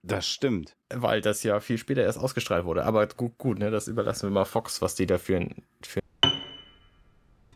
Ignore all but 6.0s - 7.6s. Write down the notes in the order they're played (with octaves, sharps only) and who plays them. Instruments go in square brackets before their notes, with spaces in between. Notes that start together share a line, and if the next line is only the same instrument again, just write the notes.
[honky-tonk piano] F#7